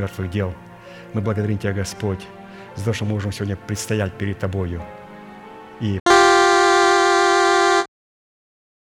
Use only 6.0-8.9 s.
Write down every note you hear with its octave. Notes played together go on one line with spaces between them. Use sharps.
F4 G4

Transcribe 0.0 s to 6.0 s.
мертвых дел– мы благодарим Тебя, Господь, за то, что мы можем сегодня предстоять перед Тобою и